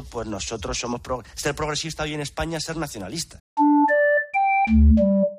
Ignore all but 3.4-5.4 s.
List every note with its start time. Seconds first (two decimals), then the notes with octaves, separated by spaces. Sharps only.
3.58 D4
3.89 D5
4.34 G5
4.69 D2
4.99 G3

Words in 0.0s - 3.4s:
pues nosotros somos pro ser progresista hoy en España es ser nacionalista.